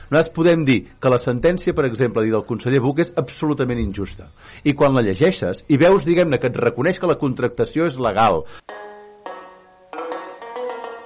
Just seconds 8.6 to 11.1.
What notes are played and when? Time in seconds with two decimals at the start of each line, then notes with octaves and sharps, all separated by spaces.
8.69 G#3
9.26 F#3
9.93 D#3
9.98 E3
10.12 F#3
10.42 A#3
10.56 B3
10.69 A#3
10.84 A#3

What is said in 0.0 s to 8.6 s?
nosaltres podem dir que la sentència, per exemple, dir del conseller Buch és absolutament injusta. I quan la llegeixes i veus, diguem-ne, que et reconeix que la contractació és legal,